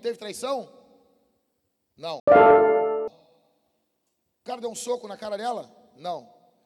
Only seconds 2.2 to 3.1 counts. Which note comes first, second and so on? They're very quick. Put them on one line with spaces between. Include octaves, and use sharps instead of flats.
D5 F5 A4